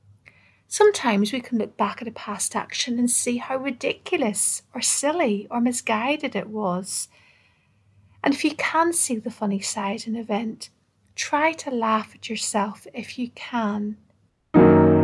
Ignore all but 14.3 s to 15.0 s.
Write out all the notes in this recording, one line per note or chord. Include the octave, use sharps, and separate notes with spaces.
F#2 D#3 F#3 A#3 D#4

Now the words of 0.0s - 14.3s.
Sometimes we can look back at a past action and see how ridiculous or silly or misguided it was and if you can see the funny side in an event, try to laugh at yourself if you can.